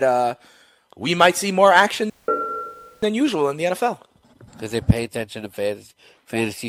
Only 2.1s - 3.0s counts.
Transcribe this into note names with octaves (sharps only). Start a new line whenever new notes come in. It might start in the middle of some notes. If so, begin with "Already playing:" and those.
B4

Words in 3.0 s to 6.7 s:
than usual in the NFL? because they pay attention to fantasy, fantasy